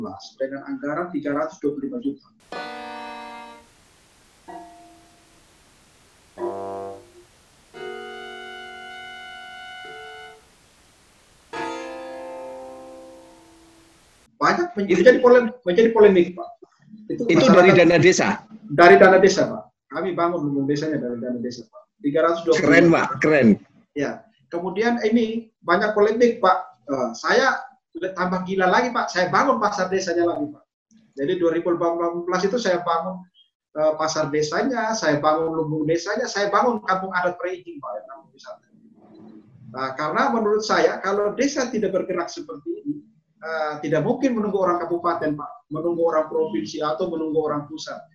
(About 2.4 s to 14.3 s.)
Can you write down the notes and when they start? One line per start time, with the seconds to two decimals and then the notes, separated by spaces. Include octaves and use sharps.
2.52 A#3 B3 D4
4.48 D#4 E4 F5
6.38 G2 F4 D#5
7.74 A#3 F#4 G#4 F5 F#5
9.85 A4
11.53 C3 C4 E4 F4 A#4 A5 D#6 G#6